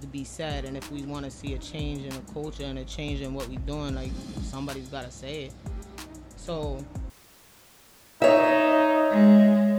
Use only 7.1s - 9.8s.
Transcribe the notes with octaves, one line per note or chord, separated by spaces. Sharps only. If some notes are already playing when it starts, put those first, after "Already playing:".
D#4 C#5 E5
G#3